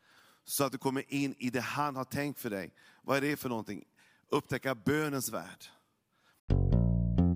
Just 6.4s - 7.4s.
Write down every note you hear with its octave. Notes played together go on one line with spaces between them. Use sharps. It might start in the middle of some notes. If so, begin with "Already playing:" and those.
F#1
A#1
F2